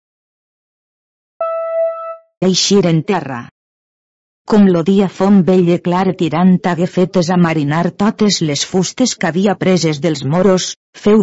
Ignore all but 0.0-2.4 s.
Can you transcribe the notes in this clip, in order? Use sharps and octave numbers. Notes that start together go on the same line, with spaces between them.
E5